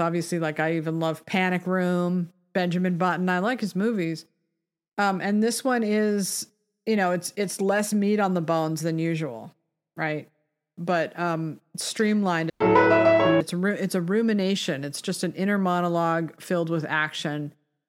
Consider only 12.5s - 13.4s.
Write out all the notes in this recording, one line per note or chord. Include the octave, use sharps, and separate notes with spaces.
A2 F#3 A4
B4
E5
E5
E3 C#5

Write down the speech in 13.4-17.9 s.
It's a ru- it's a rumination. It's just an inner monologue filled with action.